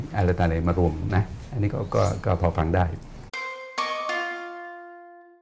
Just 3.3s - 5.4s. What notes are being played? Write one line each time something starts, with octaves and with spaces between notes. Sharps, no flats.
C5
D#5 C#6 D6
F4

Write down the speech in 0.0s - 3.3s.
อะไรต่างๆมารวมนะอันนี้ก็ก็ก็พอฟังได้